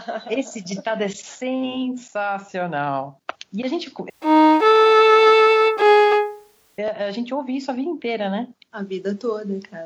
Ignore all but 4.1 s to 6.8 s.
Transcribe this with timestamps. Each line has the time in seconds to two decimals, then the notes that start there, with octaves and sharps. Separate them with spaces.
4.24 D#4
4.63 A4
5.79 G#4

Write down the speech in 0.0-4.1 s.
esse ditado é sensacional. E a gente,